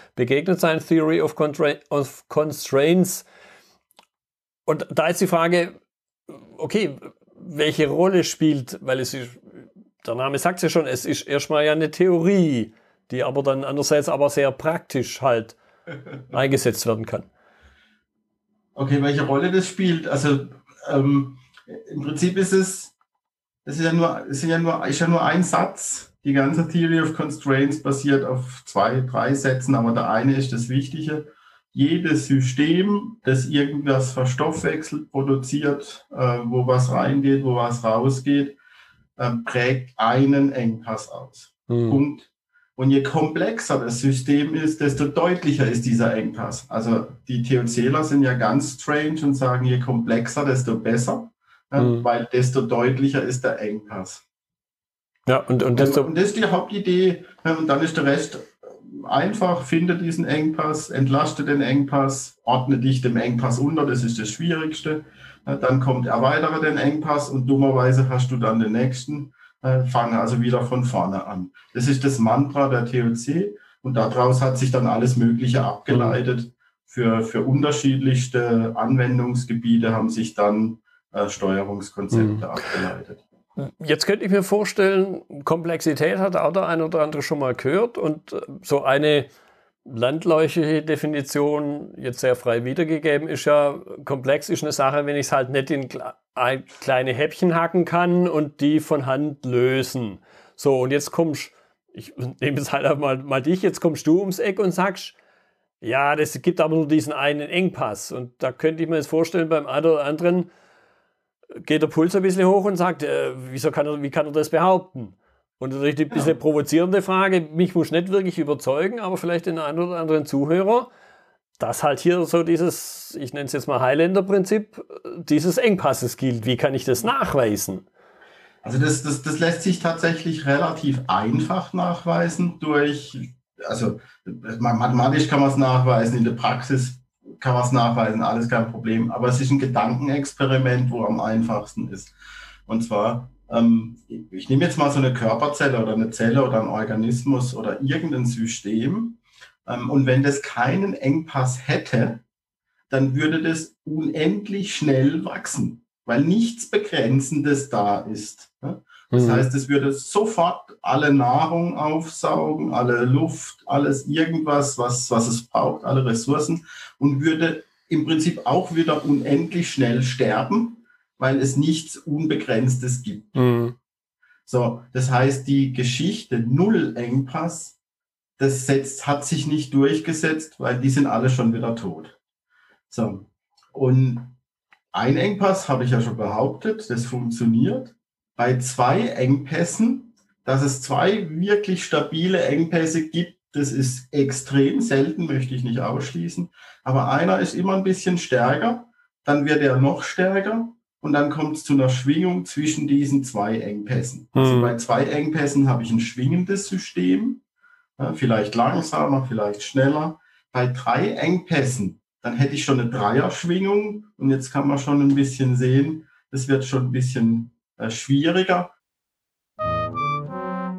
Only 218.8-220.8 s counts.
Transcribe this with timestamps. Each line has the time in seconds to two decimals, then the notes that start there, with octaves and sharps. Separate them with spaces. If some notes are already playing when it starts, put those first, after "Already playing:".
219.59 E2 A2 D#5
219.96 D3 D6
220.29 F#3 C4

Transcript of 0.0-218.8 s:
begegnet sein, Theory of, Contra of Constraints. Und da ist die Frage, okay, welche Rolle spielt, weil es ist, der Name sagt ja schon, es ist erstmal ja eine Theorie, die aber dann andererseits aber sehr praktisch halt eingesetzt werden kann. Okay, welche Rolle das spielt? Also ähm, im Prinzip ist es, das ist ja nur, ist ja nur, ist ja nur ein Satz. Die ganze Theory of Constraints basiert auf zwei, drei Sätzen, aber der eine ist das Wichtige jedes System, das irgendwas verstoffwechselt, produziert, äh, wo was reingeht, wo was rausgeht, äh, prägt einen Engpass aus. Mhm. Punkt. Und je komplexer das System ist, desto deutlicher ist dieser Engpass. Also die TOCler sind ja ganz strange und sagen, je komplexer, desto besser, mhm. weil desto deutlicher ist der Engpass. Ja, und, und, desto und das ist die Hauptidee. Und dann ist der Rest einfach, finde diesen Engpass, entlaste den Engpass, ordne dich dem Engpass unter, das ist das Schwierigste. Dann kommt erweitere den Engpass und dummerweise hast du dann den nächsten. Fange also wieder von vorne an. Das ist das Mantra der TOC und daraus hat sich dann alles Mögliche abgeleitet. Für, für unterschiedlichste Anwendungsgebiete haben sich dann äh, Steuerungskonzepte mhm. abgeleitet. Jetzt könnte ich mir vorstellen, Komplexität hat auch der eine oder andere schon mal gehört und äh, so eine landläufige Definition, jetzt sehr frei wiedergegeben, ist ja, komplex ist eine Sache, wenn ich es halt nicht in kleine Häppchen hacken kann und die von Hand lösen. So, und jetzt kommst, ich nehme jetzt halt mal, mal dich, jetzt kommst du ums Eck und sagst, ja, das gibt aber nur diesen einen Engpass. Und da könnte ich mir jetzt vorstellen, beim einen oder anderen, geht der Puls ein bisschen hoch und sagt, äh, wieso kann er, wie kann er das behaupten? Und natürlich die bisschen ja. provozierende Frage, mich muss nicht wirklich überzeugen, aber vielleicht den einen oder anderen Zuhörer, dass halt hier so dieses, ich nenne es jetzt mal Highlander-Prinzip, dieses Engpasses gilt. Wie kann ich das nachweisen? Also das, das, das lässt sich tatsächlich relativ einfach nachweisen durch, also mathematisch kann man es nachweisen, in der Praxis kann man es nachweisen, alles kein Problem. Aber es ist ein Gedankenexperiment, wo am einfachsten ist. Und zwar, ich nehme jetzt mal so eine Körperzelle oder eine Zelle oder ein Organismus oder irgendein System. Ähm, und wenn das keinen Engpass hätte, dann würde das unendlich schnell wachsen, weil nichts Begrenzendes da ist. Das mhm. heißt, es würde sofort alle Nahrung aufsaugen, alle Luft, alles irgendwas, was, was es braucht, alle Ressourcen und würde im Prinzip auch wieder unendlich schnell sterben, weil es nichts Unbegrenztes gibt. Mhm. So, das heißt, die Geschichte Null Engpass, das setzt, hat sich nicht durchgesetzt, weil die sind alle schon wieder tot. So. Und ein Engpass habe ich ja schon behauptet, das funktioniert bei zwei Engpässen, dass es zwei wirklich stabile Engpässe gibt, das ist extrem selten, möchte ich nicht ausschließen. Aber einer ist immer ein bisschen stärker, dann wird er noch stärker und dann kommt es zu einer Schwingung zwischen diesen zwei Engpässen. Also mhm. Also bei zwei Engpässen habe ich ein schwingendes System, ja, vielleicht langsamer, vielleicht schneller. Bei drei Engpässen, dann hätte ich schon eine Dreierschwingung und jetzt kann man schon ein bisschen sehen, das wird schon ein bisschen äh, schwieriger.